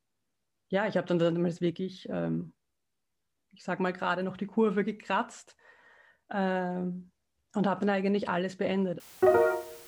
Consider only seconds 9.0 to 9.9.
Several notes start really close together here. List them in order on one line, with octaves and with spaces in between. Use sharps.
F#4 D#5 F4 A#4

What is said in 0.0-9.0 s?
ja, ich habe dann damals wirklich, ähm, ich sage mal, gerade noch die Kurve gekratzt. Ähm, und habe dann eigentlich alles beendet.